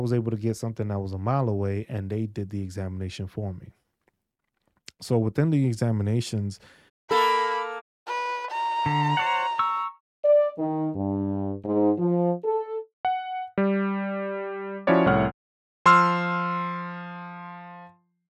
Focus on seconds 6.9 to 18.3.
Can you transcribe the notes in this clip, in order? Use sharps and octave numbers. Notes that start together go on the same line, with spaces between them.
A#3 A4 B5
B4
A#5
D3
C5 C#5 F#5
C#6 E6
D5
D#3
G2
G#2
F3
A4
F#5
G3
F3 C#4 E4 F#4 C#5 D5
C2 A2 C#5 F#5 F6
F3 C6 E6 F6